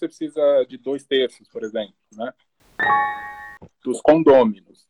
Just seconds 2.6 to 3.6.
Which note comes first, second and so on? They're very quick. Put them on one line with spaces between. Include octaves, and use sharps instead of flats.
A6 A#6 G#5 C#6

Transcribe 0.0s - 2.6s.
você precisa de dois terços, por exemplo, né,